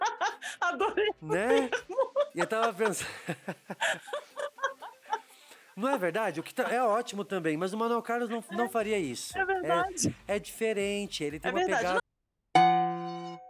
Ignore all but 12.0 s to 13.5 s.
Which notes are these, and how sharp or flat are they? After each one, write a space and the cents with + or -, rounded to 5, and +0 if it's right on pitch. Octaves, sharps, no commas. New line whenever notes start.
F3 -30 F#5 +0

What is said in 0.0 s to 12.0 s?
Adorei. né? E eu tava pensando. Não é verdade? O que tá- é ótimo também, mas o Manuel Carlos não, não faria isso. É verdade. É, é diferente, ele tem É uma verdade, pegada.